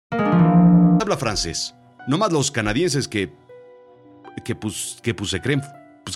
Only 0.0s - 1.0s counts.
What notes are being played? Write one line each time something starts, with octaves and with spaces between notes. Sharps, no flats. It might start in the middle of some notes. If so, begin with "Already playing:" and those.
A#3
G#3
D4
F3
E3